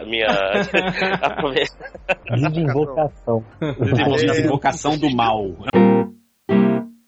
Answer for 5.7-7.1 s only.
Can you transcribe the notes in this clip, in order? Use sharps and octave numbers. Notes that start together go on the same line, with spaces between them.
A#2 G3 C4 F4 A#4
C3 G3 A#3 E4 G4